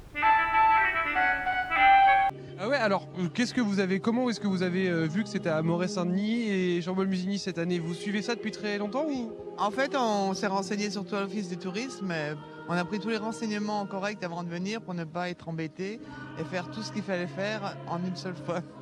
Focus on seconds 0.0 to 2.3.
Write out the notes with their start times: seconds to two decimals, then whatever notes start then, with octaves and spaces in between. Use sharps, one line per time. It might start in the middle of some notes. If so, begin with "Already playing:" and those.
0.16 D4
0.23 E4 A5
0.38 E4
0.53 E4 A5
0.69 E4
0.78 G4
0.85 F#4
0.95 E4
1.05 D4
1.15 C#4 F#5
1.46 F#5
1.71 E4
1.77 D4 G5
2.07 C#5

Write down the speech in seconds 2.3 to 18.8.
Ah ouais, alors euh, qu'est-ce que vous avez, comment est-ce que vous avez euh, vu que c'était à Moret-Saint-Denis et Chambol-Musigny cette année? Vous suivez ça depuis très longtemps ou? En fait, on s'est renseigné surtout à l'Office du tourisme. mais On a pris tous les renseignements corrects avant de venir pour ne pas être embêté et faire tout ce qu'il fallait faire en une seule fois.